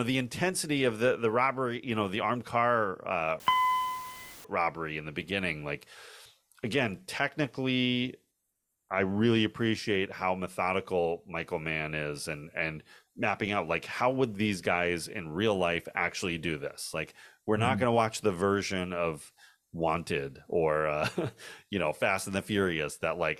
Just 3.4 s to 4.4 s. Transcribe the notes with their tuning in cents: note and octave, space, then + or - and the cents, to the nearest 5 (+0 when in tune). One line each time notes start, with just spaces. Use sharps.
B5 +45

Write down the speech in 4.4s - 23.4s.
robbery in the beginning, like again, technically, I really appreciate how methodical Michael Mann is, and and mapping out like how would these guys in real life actually do this? Like, we're not Mhm. going to watch the version of Wanted or uh, you know Fast and the Furious that like